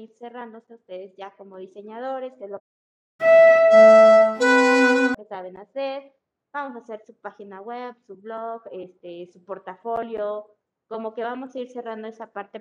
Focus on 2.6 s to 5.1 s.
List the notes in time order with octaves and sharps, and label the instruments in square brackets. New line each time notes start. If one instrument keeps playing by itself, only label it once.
[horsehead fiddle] E5
[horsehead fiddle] A3 [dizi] E5
[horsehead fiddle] C4 [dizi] B4